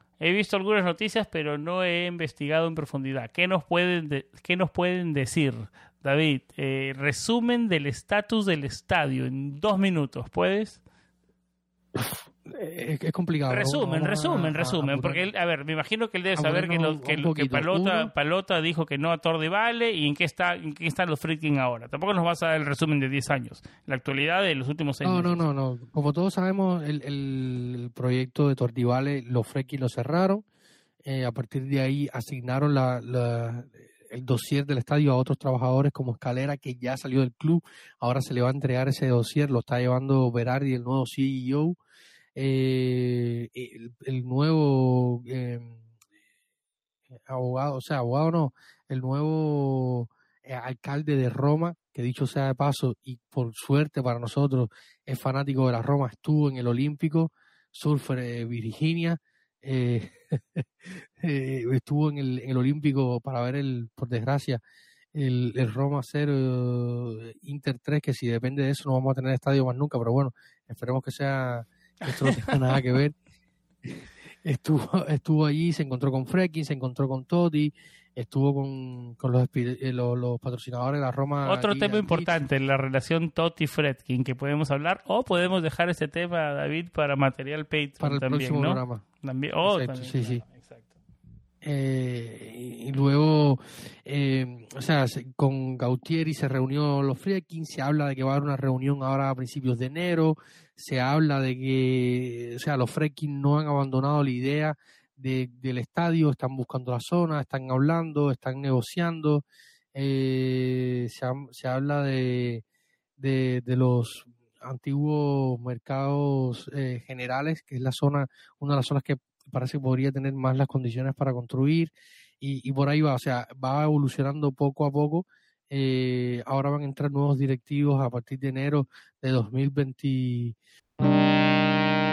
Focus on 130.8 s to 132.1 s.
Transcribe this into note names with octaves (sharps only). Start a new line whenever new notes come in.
C3 D#3 G3 D4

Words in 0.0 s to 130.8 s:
He visto algunas noticias, pero no he investigado en profundidad. ¿Qué nos pueden, qué nos pueden decir, David? Eh, resumen del estatus del estadio en dos minutos, ¿puedes? Es, complicado. Resumen, resumen, resumen. Porque, él, a ver, me imagino que él debe saber que, lo, que, Palota, Palota, dijo que no a Tor de Vale y en qué, está, en qué están los freaking ahora. Tampoco nos vas a dar el resumen de 10 años. La actualidad de los últimos 6 no, No, no, no. Como todos sabemos, el, el proyecto de Tordivale, los freaking lo cerraron. Eh, a partir de ahí asignaron la, la, el dossier del estadio a otros trabajadores como Escalera, que ya salió del club. Ahora se le va a entregar ese dossier, lo está llevando Berardi, el nuevo CEO eh, el, nuevo eh, abogado, o sea, abogado no, el nuevo eh, alcalde de Roma, que dicho sea de paso, y por suerte para nosotros es fanático de la Roma, estuvo en el Olímpico, surfer de Virginia, eh, estuvo en el, Olímpico para ver el, por desgracia, el, el Roma 0 Inter 3, que si depende de eso no vamos a tener estadio más nunca, pero bueno, esperemos que sea esto no tiene nada que ver. Estuvo, estuvo allí, se encontró con Frekin, se encontró con Totti, estuvo con, con los, eh, los, patrocinadores de la Roma. Otro tema importante, la relación Totti-Fredkin, que podemos hablar, o podemos dejar ese tema, David, para material Patreon para el también, próximo programa. También, oh, sí, sí. Eh, y luego, eh, o sea, con Gautieri se reunió los Freaking, se habla de que va a haber una reunión ahora a principios de enero, se habla de que, o sea, los Freaking no han abandonado la idea de, del estadio, están buscando la zona, están hablando, están negociando, eh, se, se, habla de, de, de los antiguos mercados eh, generales, que es la zona, una de las zonas que parece que podría tener más las condiciones para construir y, y por ahí va, o sea, va evolucionando poco a poco. Eh, ahora van a entrar nuevos directivos a partir de enero de 2022.